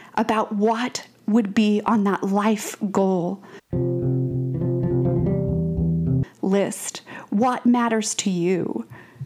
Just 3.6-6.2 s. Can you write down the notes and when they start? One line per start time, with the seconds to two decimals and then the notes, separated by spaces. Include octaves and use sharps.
3.73 C3 F3
4.02 C3
4.31 C3
4.54 E3
4.61 C3 F3
4.83 F3
4.90 C3
5.05 F3
5.16 E2 F3
5.26 G3
5.48 E2
5.77 E2
6.07 C3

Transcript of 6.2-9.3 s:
list. What matters to you?